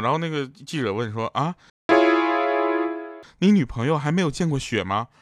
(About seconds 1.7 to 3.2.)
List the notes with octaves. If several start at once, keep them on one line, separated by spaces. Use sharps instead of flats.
E4 F4 G#4 C#5